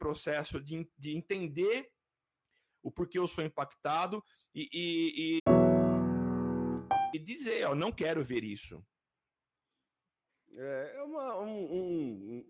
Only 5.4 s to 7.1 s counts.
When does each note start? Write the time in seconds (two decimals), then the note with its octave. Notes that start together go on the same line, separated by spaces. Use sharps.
5.46 E2 B2 F#3 C#5 E5
6.91 G5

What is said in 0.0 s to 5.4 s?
processo de, de entender o porquê eu sou impactado e, e,